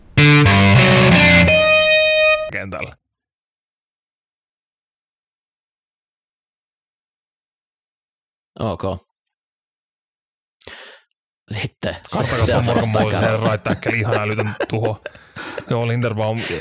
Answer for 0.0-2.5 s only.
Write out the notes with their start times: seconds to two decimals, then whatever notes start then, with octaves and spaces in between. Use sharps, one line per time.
0.18 D3
0.46 G2
0.75 C2 F#3
1.11 F2 D4
1.48 D#5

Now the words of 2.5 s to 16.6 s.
kentällä. Ok. Sitten Moses right tackle, ihan älytön tuho. Joo, Linderbaum